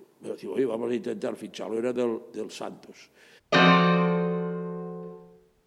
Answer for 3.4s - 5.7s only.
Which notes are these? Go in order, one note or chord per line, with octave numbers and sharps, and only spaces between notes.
F3 C4 F#4 A4 D5 D#5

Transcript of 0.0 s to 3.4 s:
me decimos, oye, vamos a intentar ficharlo. Era del, del Santos.